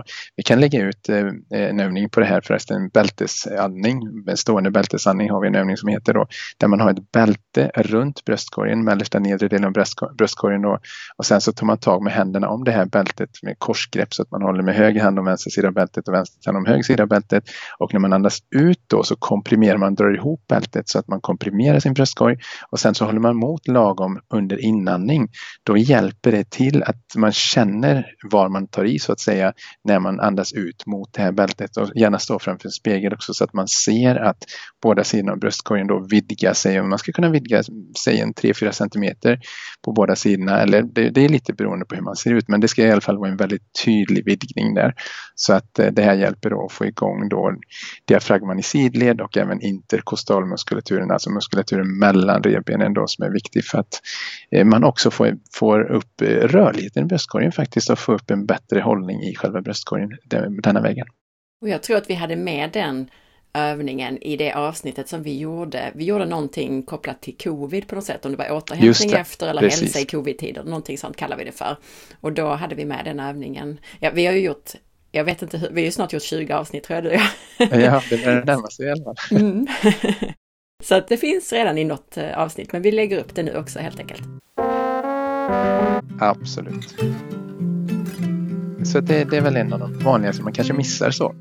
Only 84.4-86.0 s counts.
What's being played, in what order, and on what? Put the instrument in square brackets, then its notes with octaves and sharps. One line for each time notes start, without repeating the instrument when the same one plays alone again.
[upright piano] A#3 [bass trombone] C4
[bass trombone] C#4
[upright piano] G3 [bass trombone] B3
[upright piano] G3
G#3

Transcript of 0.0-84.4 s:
Och vi kan lägga ut eh, en övning på det här förresten, bältesandning, stående bältesandning har vi en övning som heter då, där man har ett bälte runt bröstkorgen, mellersta nedre delen av bröstkorgen då, och sen så tar man tag med händerna om det här bältet med korsgrepp så att man håller med höger hand om vänster sida av bältet och vänster hand om höger sida av bältet. Och när man andas ut då så komprimerar man, drar ihop bältet så att man komprimerar sin bröstkorg och sen så håller man mot lagom under inandning. Då hjälper det till att man känner var man tar i så att säga när man andas ut mot det här bältet och gärna stå framför en spegel också så att man ser att båda sidorna av bröstkorgen då vidgar sig och man ska kunna vidga sig en 3-4 centimeter på båda sidorna eller det, det, är lite beroende på hur man ser ut men det ska i alla fall vara en väldigt tydlig vidgning där. Så att eh, det här hjälper då att få igång då diafragman i sidled och även interkostalmuskulaturen, alltså muskulaturen mellan revbenen då som är viktig för att eh, man också får, får upp eh, rörligheten i bröstkorgen faktiskt och få upp en bättre hållning i själva bröstkorgen denna vägen. Och jag tror att vi hade med den övningen i det avsnittet som vi gjorde. Vi gjorde någonting kopplat till covid på något sätt, om det var återhämtning det, efter eller precis. hälsa i covid-tider, någonting sånt kallar vi det för. Och då hade vi med den övningen. Ja, vi har ju gjort jag vet inte hur, vi har ju snart gjort 20 avsnitt tror jag du Ja, det är närmar sig i alla fall. Mm. Så att det finns redan i något eh, avsnitt, men vi lägger upp det nu också helt enkelt.